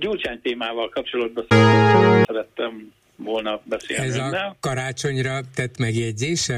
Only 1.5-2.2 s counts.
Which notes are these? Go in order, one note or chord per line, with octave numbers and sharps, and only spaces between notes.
A2 G#4 A#4
A2
F#3